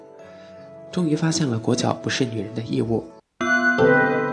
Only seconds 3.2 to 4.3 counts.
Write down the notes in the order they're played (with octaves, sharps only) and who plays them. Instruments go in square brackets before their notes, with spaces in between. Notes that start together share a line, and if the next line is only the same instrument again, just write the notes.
[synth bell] B3 E6 [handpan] F4 [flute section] F#6
[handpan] D3 C4 C5 [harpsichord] G4 A4 [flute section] B4 D#5